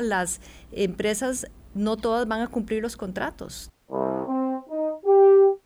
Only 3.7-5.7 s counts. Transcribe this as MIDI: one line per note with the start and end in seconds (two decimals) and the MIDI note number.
3.91 4.22 36
4.27 4.57 60
4.69 4.91 63
5.06 5.48 67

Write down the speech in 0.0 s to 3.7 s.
Las empresas no todas van a cumplir los contratos.